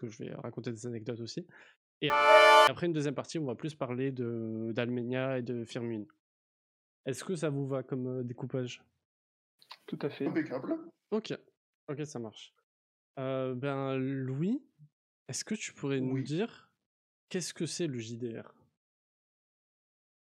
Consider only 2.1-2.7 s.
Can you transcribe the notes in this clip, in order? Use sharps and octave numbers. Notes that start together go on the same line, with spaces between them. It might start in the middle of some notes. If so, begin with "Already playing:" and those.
Already playing: D4 F4 A4 D5
D#5